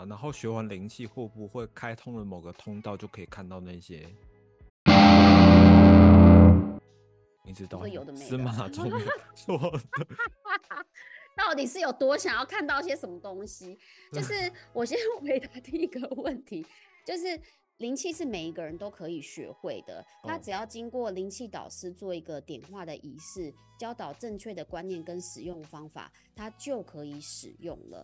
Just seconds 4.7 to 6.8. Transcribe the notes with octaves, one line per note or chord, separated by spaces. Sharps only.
F2 G#3 D4 D5 F5 G5